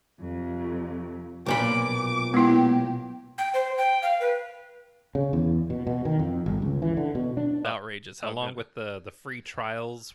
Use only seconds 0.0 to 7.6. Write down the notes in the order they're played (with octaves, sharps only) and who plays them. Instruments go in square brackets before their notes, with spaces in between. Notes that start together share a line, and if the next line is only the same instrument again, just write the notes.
[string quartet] F2 C3
[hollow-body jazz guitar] B1 A#2 B5 [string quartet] D6
[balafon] G#3 E4 [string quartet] A#3 G4 [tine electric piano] B3
[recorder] G5
C5
G5
F5
B4
[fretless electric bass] C#3
E2
B2
B2
D#3
F2
G1
C#2
E3
D3
B2
D4